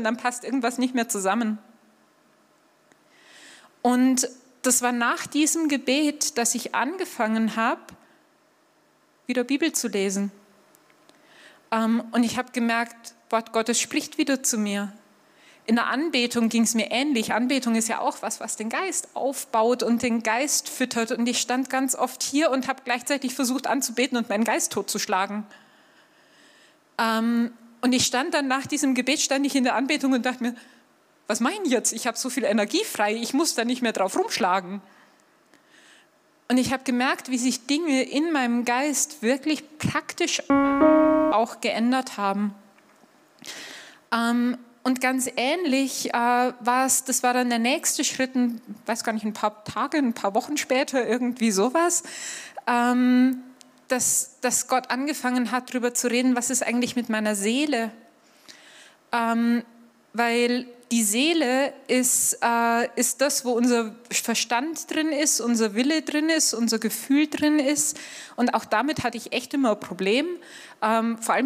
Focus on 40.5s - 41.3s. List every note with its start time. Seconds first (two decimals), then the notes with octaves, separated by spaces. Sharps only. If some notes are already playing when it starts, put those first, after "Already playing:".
Already playing: C#4
40.81 D#4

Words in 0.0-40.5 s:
dann passt irgendwas nicht mehr zusammen. Und das war nach diesem Gebet, dass ich angefangen habe, wieder Bibel zu lesen. Ähm, und ich habe gemerkt, Wort Gottes spricht wieder zu mir. In der Anbetung ging es mir ähnlich. Anbetung ist ja auch was, was den Geist aufbaut und den Geist füttert. Und ich stand ganz oft hier und habe gleichzeitig versucht anzubeten und meinen Geist totzuschlagen. Ähm, und ich stand dann nach diesem Gebet, stand ich in der Anbetung und dachte mir, was meine ich jetzt? Ich habe so viel Energie frei, ich muss da nicht mehr drauf rumschlagen. Und ich habe gemerkt, wie sich Dinge in meinem Geist wirklich praktisch